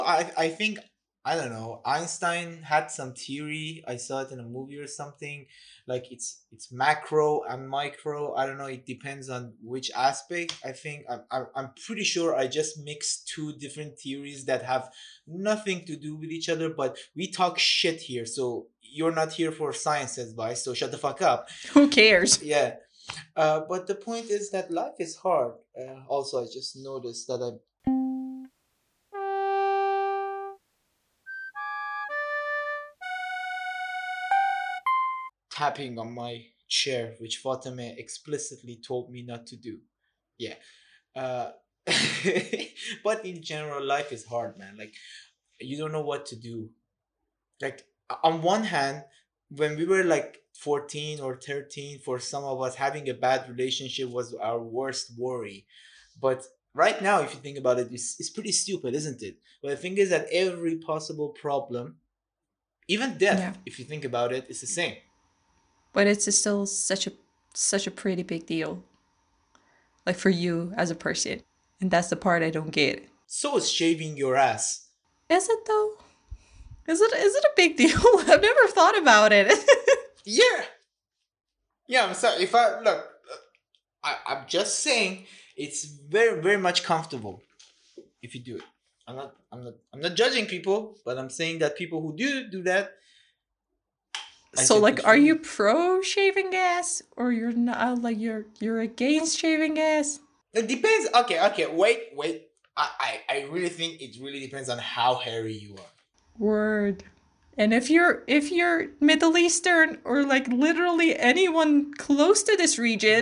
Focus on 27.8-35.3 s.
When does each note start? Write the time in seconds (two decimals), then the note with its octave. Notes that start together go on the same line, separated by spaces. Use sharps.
27.87 C4
29.15 G4
31.27 G6
31.56 G#5 D6
32.09 D5 A6
33.02 F#5
34.31 G5
34.86 C6